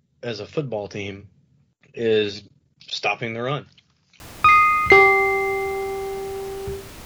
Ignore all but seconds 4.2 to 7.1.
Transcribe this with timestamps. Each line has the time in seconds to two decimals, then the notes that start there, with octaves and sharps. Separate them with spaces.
4.44 D#6 C7
4.90 G4 C7